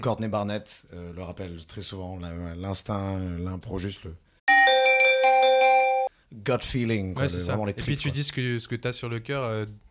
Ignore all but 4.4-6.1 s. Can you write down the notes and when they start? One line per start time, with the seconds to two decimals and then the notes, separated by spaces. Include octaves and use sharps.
4.48 G5 A#6
4.67 C5
4.85 C5 D7
5.00 C5 D7
5.24 G5
5.43 C5
5.61 G5
5.80 G5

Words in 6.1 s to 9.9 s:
gut feeling. Quoi, Ouais, de- ça. vraiment les Et puis tu quoi. dis ce que, ce que tu as sur le cœur euh,